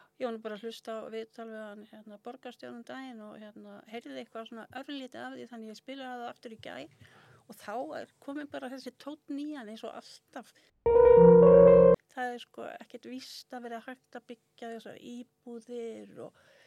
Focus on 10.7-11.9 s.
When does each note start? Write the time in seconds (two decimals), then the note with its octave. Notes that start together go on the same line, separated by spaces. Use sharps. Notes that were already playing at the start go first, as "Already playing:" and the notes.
10.86 C2 A#4
10.95 B4
11.05 A#4
11.17 F3
11.42 C#5
11.47 C2 C5
11.68 C5